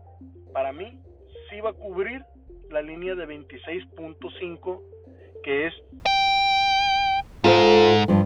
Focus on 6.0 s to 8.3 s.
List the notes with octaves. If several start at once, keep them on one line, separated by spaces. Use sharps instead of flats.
G5
G#2 F4 A4 C5
G2 F3